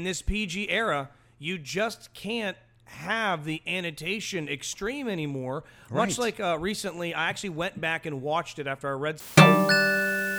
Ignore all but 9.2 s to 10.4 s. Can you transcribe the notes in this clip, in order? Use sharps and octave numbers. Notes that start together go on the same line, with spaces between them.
D#3 F#3 G3 A5
F#6 A6 E7